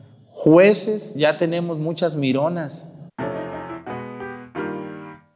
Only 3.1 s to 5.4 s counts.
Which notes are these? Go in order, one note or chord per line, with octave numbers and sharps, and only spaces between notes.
E2 C3 F3 A3 C#4 D4
D#4
D#4
E4
B2 G#3 B3 F#4
G4
G2 D#3 G3 A#3 F4